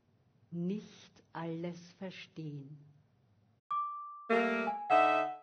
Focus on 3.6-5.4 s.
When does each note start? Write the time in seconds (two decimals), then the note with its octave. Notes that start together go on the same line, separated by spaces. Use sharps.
3.71 D6
4.30 G3 A3 A#3
4.67 G#5
4.90 D3 D#4 E5 F#5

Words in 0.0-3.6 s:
nicht alles verstehen.